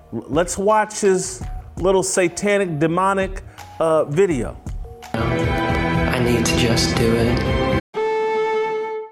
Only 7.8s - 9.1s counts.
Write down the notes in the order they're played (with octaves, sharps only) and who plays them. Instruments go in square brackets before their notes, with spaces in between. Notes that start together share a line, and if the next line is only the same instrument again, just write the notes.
[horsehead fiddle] A4